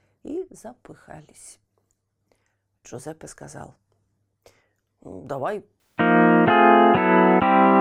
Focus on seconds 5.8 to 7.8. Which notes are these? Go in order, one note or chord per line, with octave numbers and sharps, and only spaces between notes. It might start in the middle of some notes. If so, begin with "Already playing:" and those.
F3 A#3 D#4
A3 C4 F4 G#4
F#3 B3 E4 A4
G3 C4 E4 G4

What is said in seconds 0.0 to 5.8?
и запыхались. Джузеппе сказал, «Давай